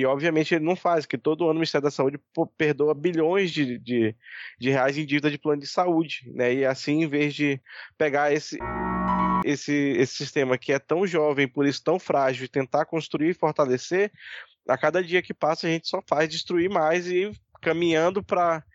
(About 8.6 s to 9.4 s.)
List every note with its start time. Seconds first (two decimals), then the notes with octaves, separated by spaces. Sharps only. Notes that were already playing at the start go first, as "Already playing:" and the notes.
Already playing: B1 A#2 C#6
9.08 B5
9.19 C#6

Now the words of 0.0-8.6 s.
obviamente ele não faz, que todo ano o Ministério da Saúde perdoa bilhões de, de, de, reais em dívida de plano de saúde, né? E assim, em vez de pegar esse,